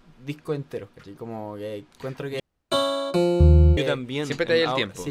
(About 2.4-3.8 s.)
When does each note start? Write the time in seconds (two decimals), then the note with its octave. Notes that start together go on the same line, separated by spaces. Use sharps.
2.72 C#4 E4
3.14 F3
3.40 D#2